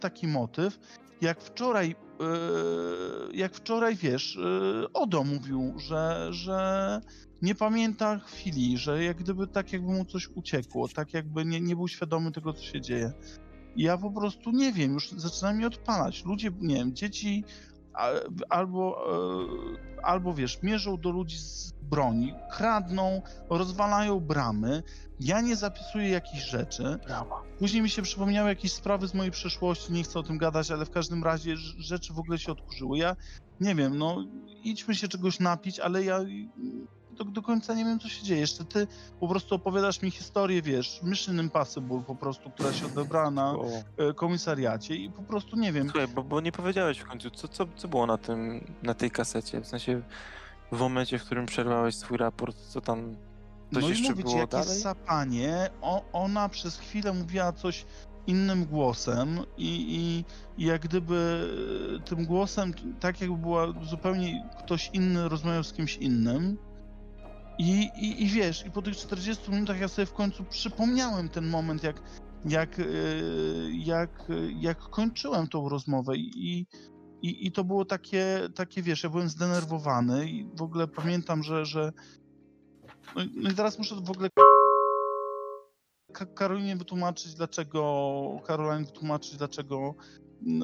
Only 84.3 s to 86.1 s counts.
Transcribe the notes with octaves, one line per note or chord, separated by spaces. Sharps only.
G#4 C#5 C6 C#6 E6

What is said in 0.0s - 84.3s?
taki motyw, jak wczoraj, yy, jak wczoraj, wiesz, yy, Odo mówił, że, że nie pamięta chwili, że jak gdyby tak jakby mu coś uciekło, tak jakby nie, nie był świadomy tego, co się dzieje. Ja po prostu nie wiem, już zaczyna mi odpalać. Ludzie, nie wiem, dzieci albo, e, albo wiesz, mierzą do ludzi z broni, kradną, rozwalają bramy. Ja nie zapisuję jakichś rzeczy. Brawa. Później mi się przypomniały jakieś sprawy z mojej przeszłości, nie chcę o tym gadać, ale w każdym razie rz- rzeczy w ogóle się odkurzyły. Ja nie wiem, no idźmy się czegoś napić, ale ja do, do końca nie wiem, co się dzieje. Jeszcze ty po prostu opowiadasz mi historię, wiesz, Mission Impossible po prostu, która się odebrała na O. e, komisariacie i po prostu nie wiem. Słuchaj, bo, bo nie powiedziałeś w końcu, co, co, co było na tym, na tej kasecie, w sensie w momencie, w którym przerwałeś swój raport, co tam, coś no jeszcze mówię ci, było jakieś dalej? sapanie, o, ona przez chwilę mówiła coś innym głosem i, i, i jak gdyby e, tym głosem, tak jakby była zupełnie ktoś inny rozmawiał z kimś innym. I, i, I wiesz, i po tych 40 minutach ja sobie w końcu przypomniałem ten moment, jak, jak, e, jak, jak kończyłem tą rozmowę i, i, i to było takie, takie, wiesz, ja byłem zdenerwowany i w ogóle pamiętam, że, że no, i- no teraz muszę w ogóle